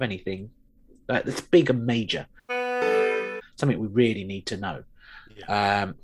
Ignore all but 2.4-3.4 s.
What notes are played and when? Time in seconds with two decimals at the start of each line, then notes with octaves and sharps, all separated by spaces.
2.50 B3
2.82 G3 A4